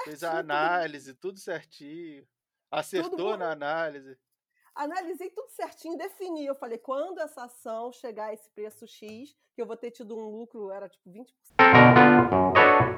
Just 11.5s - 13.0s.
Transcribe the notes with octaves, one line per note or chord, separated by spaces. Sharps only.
C4 A4 A#4
B2 D3 A#4
D3 B3 F4
F#2
D4 F#4 A4 B4 C#5 D#5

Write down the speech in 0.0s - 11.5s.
Fez a análise, tudo, tudo certinho. Acertou na análise analisei tudo certinho, defini. Eu falei, quando essa ação chegar a esse preço X, que eu vou ter tido um lucro, era tipo 20%,